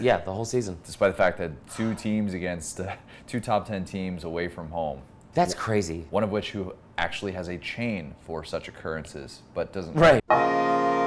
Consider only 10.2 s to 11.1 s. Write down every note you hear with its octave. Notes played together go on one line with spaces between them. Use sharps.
C#3 F3 A#3 F4 A#4 D#5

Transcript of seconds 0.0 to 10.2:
yeah, the whole season. Despite the fact that two teams against uh, two top 10 teams away from home, That's crazy. one of which who actually has a chain for such occurrences, but doesn't Right.